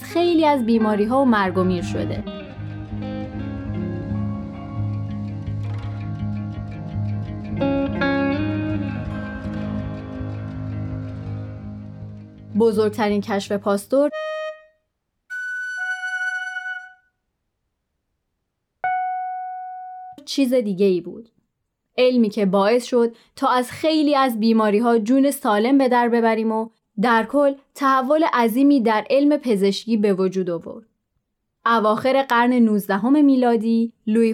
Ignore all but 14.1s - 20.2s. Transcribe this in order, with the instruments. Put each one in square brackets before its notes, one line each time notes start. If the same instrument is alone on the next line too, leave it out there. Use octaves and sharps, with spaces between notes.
[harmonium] D#5
[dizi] F#6
[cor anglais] F#5
[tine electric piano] F#5